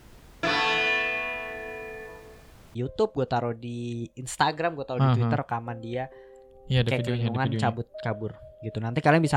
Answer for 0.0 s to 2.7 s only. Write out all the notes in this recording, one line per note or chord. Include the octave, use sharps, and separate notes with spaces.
A3 B3 E4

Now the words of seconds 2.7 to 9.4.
YouTube gue taruh di Instagram gue taruh di Aha. Twitter rekaman dia ada kayak videonya ada kebingungan videonya. cabut kabur gitu. Nanti kalian bisa